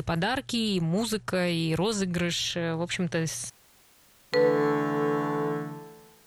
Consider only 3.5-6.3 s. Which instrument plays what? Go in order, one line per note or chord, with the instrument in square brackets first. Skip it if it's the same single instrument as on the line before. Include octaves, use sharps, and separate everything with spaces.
[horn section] D3 E3 A3 [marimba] B4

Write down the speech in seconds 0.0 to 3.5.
подарки, и музыка, и розыгрыш. В общем-то,